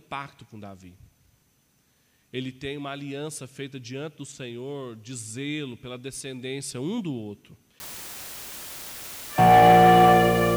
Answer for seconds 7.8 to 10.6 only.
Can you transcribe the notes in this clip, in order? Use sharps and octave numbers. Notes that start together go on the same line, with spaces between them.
A#1 F4 D5 F#5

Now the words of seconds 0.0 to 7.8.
pacto com Davi. Ele tem uma aliança feita diante do Senhor, de zelo pela descendência um do outro.